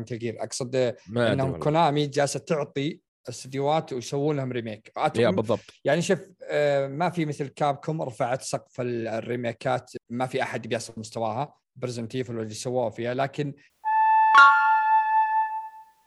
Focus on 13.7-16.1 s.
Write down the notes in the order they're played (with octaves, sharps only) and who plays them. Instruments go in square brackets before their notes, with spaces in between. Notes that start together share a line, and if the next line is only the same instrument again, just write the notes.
[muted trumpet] A5
[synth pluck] C#6 F6